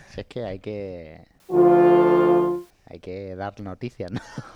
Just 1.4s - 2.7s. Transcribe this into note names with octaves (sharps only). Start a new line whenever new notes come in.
D2 D3 F3 F4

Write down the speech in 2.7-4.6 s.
hay que dar noticias, ¿no?